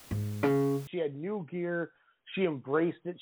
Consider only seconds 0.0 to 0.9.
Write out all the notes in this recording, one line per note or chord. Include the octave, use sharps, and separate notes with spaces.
G#2
C#3